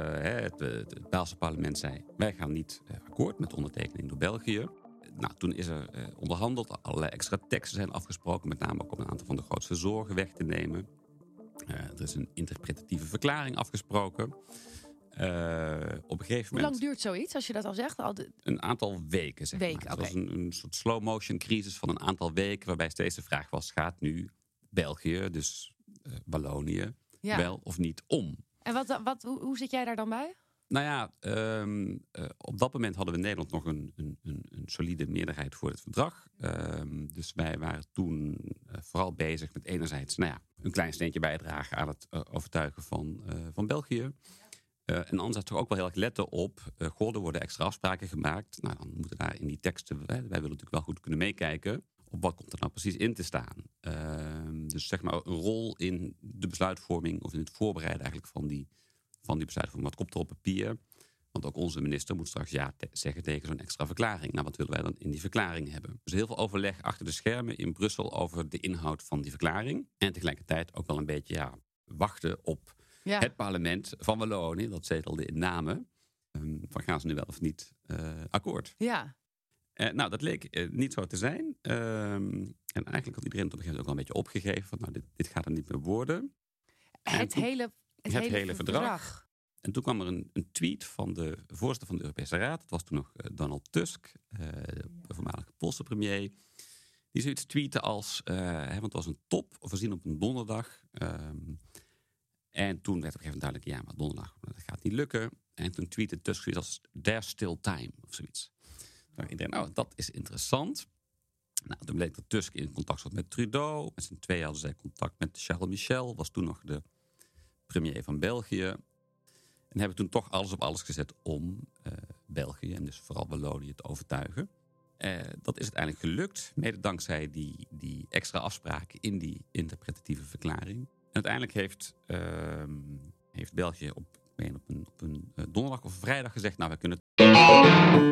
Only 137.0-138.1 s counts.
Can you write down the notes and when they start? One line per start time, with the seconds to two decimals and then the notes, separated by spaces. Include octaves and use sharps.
137.20 A2 B4 C#5
137.35 E3 F4 G#5 B5
137.49 C#4 B4 C#5
137.63 D#3 F3 A4
137.94 D3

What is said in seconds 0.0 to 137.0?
Eh, het, het, het Belgische parlement zei wij gaan niet eh, akkoord met de ondertekening door België. Nou, toen is er eh, onderhandeld, allerlei extra teksten zijn afgesproken, met name ook om een aantal van de grootste zorgen weg te nemen. Er is een interpretatieve verklaring afgesproken. Eh, op een gegeven Hoe moment lang duurt zoiets, als je dat al zegt? Al de- een aantal weken, zeg Weken, maar. Het was een, een soort slow-motion crisis van een aantal weken... waarbij steeds de vraag was, gaat nu België, dus eh, Wallonië... Ja. wel of niet om? En wat, wat, hoe, hoe zit jij daar dan bij? Nou ja, ehm, eh, op dat moment hadden we in Nederland nog een, een, een, solide meerderheid voor het verdrag. Ehm, dus wij waren toen vooral bezig met enerzijds nou ja, een klein steentje bijdragen aan het overtuigen van, van België. Eh, en anderzijds toch ook wel heel erg letten op, eh goh, er worden extra afspraken gemaakt. Nou, dan moeten daar in die teksten, wij, willen natuurlijk wel goed kunnen meekijken. Op wat komt er nou precies in te staan? Ehm, dus zeg maar een rol in de besluitvorming of in het voorbereiden eigenlijk van die, van die besluitvorming. Wat komt er op papier? Want ook onze minister moet straks ja zeggen tegen zo'n extra verklaring. Nou, wat willen wij dan in die verklaring hebben? Dus heel veel overleg achter de schermen in Brussel over de inhoud van die verklaring. En tegelijkertijd ook wel een beetje ja, wachten op Ja. het parlement van Wallonië. Dat zetelde in namen. Ehm, van gaan ze nu wel of niet eh, akkoord? Ja, Eh, nou, dat leek eh, niet zo te zijn. Ehm, en eigenlijk had iedereen het op een gegeven moment ook wel een beetje opgegeven. Van, nou, dit, dit gaat er niet meer worden. het toen- hele, het het hele, hele verdrag. En toen kwam er een, een tweet van de voorzitter van de Europese Raad. Dat was toen nog Donald Tusk, de voormalige Poolse premier. Die zoiets tweette als, hè, want het was een top, voorzien op een donderdag. Ehm, en toen werd op een gegeven moment duidelijk, ja, maar donderdag, dat gaat niet lukken. En toen tweette Tusk zoiets als, there's still time, of zoiets. Nou, iedereen, nou, dat is interessant. Nou, toen bleek dat Tusk in contact zat met Trudeau. Met z'n tweeën hadden zij contact met Charles Michel, was toen nog de premier van België. En hebben toen toch alles op alles gezet om eh, België en dus vooral Wallonië te overtuigen. Eh, dat is uiteindelijk gelukt, mede dankzij die, die extra afspraken in die interpretatieve verklaring. Uiteindelijk heeft, ehm, heeft België op, op een, op een eh, donderdag of vrijdag gezegd: Nou, we kunnen